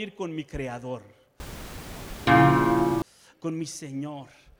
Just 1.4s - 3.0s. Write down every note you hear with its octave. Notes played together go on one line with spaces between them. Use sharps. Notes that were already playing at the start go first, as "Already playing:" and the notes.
A#2 C#3 F3 E4